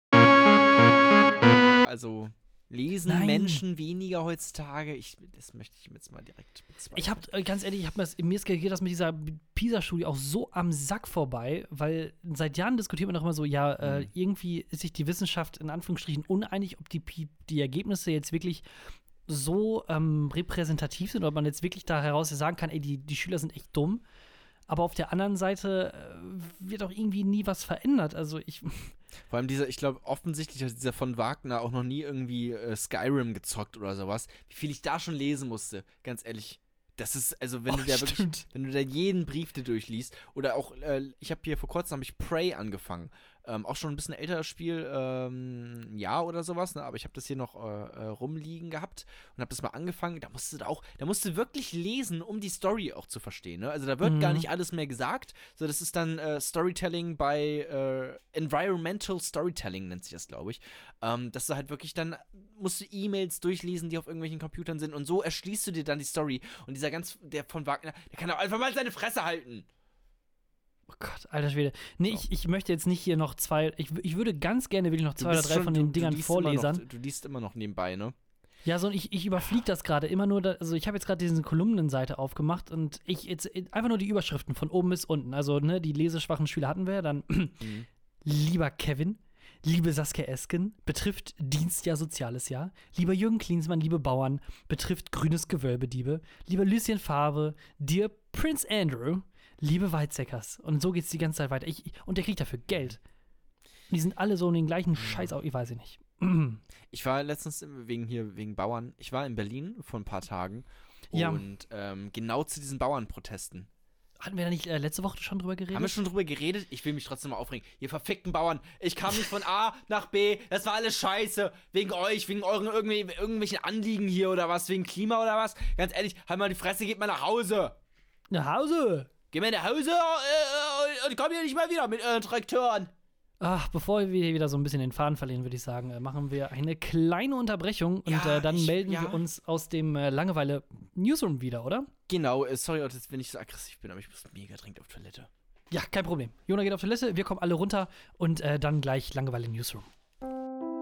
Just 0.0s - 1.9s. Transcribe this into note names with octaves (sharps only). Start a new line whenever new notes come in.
A#2 C#4
G#3
A#2
G#3
A#2 B3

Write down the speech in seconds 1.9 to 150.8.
Also, Lesen Nein. Menschen weniger heutzutage? Ich, das möchte ich jetzt mal direkt bezweifeln. Ich habe, äh, ganz ehrlich, ich hab mir, mir ist geht das mit dieser PISA-Studie auch so am Sack vorbei, weil seit Jahren diskutiert man doch immer so, ja, mhm. äh, irgendwie ist sich die Wissenschaft in Anführungsstrichen uneinig, ob die, die Ergebnisse jetzt wirklich so ähm, repräsentativ sind, oder ob man jetzt wirklich da heraus sagen kann, ey, die, die Schüler sind echt dumm. Aber auf der anderen Seite äh, wird auch irgendwie nie was verändert. Also ich. Vor allem dieser, ich glaube, offensichtlich hat dieser von Wagner auch noch nie irgendwie äh, Skyrim gezockt oder sowas. Wie viel ich da schon lesen musste, ganz ehrlich. Das ist, also wenn oh, du da wirklich, wenn du da jeden Brief dir durchliest, oder auch, äh, ich habe hier vor kurzem habe ich Prey angefangen. Ähm, auch schon ein bisschen älteres Spiel, ähm, Jahr oder sowas, ne? aber ich habe das hier noch äh, äh, rumliegen gehabt und habe das mal angefangen. Da musste du auch, da musst du wirklich lesen, um die Story auch zu verstehen. Ne? Also da wird mhm. gar nicht alles mehr gesagt. So, das ist dann äh, Storytelling bei äh, Environmental Storytelling nennt sich das, glaube ich. Ähm, dass du halt wirklich dann musst du E-Mails durchlesen, die auf irgendwelchen Computern sind und so erschließt du dir dann die Story. Und dieser ganz, der von Wagner, der kann auch einfach mal seine Fresse halten. Oh Gott, alter Schwede. Nee, so. ich, ich möchte jetzt nicht hier noch zwei. Ich, ich würde ganz gerne wirklich noch zwei oder drei schon, von den du, Dingern du vorlesen. Noch, du liest immer noch nebenbei, ne? Ja, so ich, ich überfliege das gerade immer nur, da, also ich habe jetzt gerade diese Kolumnenseite aufgemacht und ich jetzt einfach nur die Überschriften von oben bis unten. Also, ne, die leseschwachen Schüler hatten wir, dann mhm. lieber Kevin, liebe Saskia Esken, betrifft Dienstjahr Soziales Jahr, lieber Jürgen Klinsmann, liebe Bauern, betrifft grünes Gewölbediebe, lieber Lucien Favre, dir Prince Andrew, liebe Weizsäckers. Und so geht es die ganze Zeit weiter. Ich, und der kriegt dafür Geld. Die sind alle so in den gleichen Scheiß, ich weiß ich nicht. Ich war letztens wegen hier, wegen Bauern, ich war in Berlin vor ein paar Tagen ja. und ähm, genau zu diesen Bauernprotesten. Hatten wir da nicht äh, letzte Woche schon drüber geredet? Haben wir schon drüber geredet? Ich will mich trotzdem mal aufregen. Ihr verfickten Bauern, ich kam nicht von A nach B, das war alles scheiße. Wegen euch, wegen euren irgendwie, irgendwelchen Anliegen hier oder was, wegen Klima oder was. Ganz ehrlich, halt mal die Fresse, geht mal nach Hause. Nach Hause? Geh mal nach Hause äh, äh, und komm hier nicht mal wieder mit euren Traktoren. Ach, bevor wir wieder so ein bisschen den Faden verlieren, würde ich sagen, äh, machen wir eine kleine Unterbrechung und ja, äh, dann ich, melden ja. wir uns aus dem äh, Langeweile-Newsroom wieder, oder? Genau, sorry, wenn ich so aggressiv bin, aber ich muss mega dringend auf Toilette. Ja, kein Problem. Jona geht auf Toilette, wir kommen alle runter und dann gleich Langeweile-Newsroom.